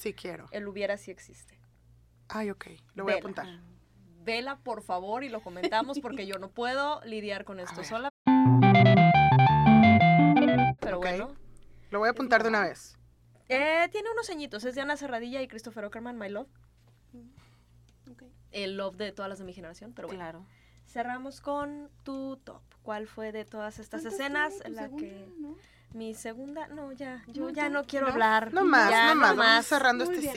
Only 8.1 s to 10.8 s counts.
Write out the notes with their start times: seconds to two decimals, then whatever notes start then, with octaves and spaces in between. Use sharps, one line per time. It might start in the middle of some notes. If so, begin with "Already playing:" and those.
8.27 C4 A5
8.45 B2
8.62 G3 G5
8.75 B2 F5
8.85 E5
8.97 E3 F5
9.14 D2 G5
9.31 C3 A5
9.39 G5
9.47 D2 A5
9.66 A3 G5
9.83 G2 F5
10.00 E3 F5
10.19 D4
10.36 B3 G5
10.42 D5
10.48 C2 E5
10.58 G5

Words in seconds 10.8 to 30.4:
pero bueno. Lo voy a apuntar de una vez. Eh, tiene unos añitos, es Diana Serradilla y Christopher Ockerman, My Love. Ok. El love de todas las de mi generación, pero bueno. Claro. Cerramos con tu top. ¿Cuál fue de todas estas ¿Cuántas escenas la segunda, que... no? Mi segunda, no, ya, yo No, ya no quiero ¿no? hablar. No más, ya, no más. Vamos más. cerrando Muy este bien.